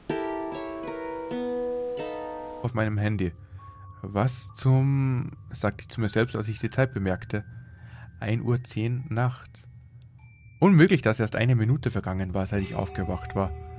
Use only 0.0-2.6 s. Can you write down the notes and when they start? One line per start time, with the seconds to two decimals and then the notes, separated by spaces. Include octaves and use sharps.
0.09 E4 G4 A4 A#4
0.52 E4 C#5
0.83 A#4 B4
1.31 B3
1.97 D#4 A4 F5 B5